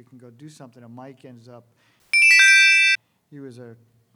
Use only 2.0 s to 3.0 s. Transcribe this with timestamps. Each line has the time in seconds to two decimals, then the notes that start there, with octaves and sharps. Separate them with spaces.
2.13 D7
2.22 E7
2.31 B6
2.39 G6
2.48 D7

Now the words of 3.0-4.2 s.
he was a,